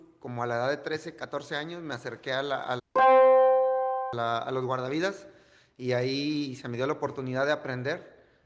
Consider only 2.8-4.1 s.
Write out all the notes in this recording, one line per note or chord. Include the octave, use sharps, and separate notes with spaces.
C5 G5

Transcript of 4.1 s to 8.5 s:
los guardavidas y ahí se me dio la oportunidad de aprender.